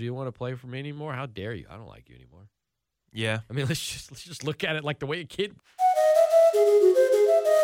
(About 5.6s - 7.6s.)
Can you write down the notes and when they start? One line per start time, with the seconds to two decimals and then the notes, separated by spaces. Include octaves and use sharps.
5.79 F#5
5.95 D#5
6.15 E5
6.30 E5
6.54 G#4
6.66 G#4
6.81 F#4
6.95 C5
7.12 G#4
7.27 E5
7.45 D#5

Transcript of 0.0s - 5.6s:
You don't want to play for me anymore? How dare you? I don't like you anymore. Yeah, I mean, let's just let's just look at it like the way a kid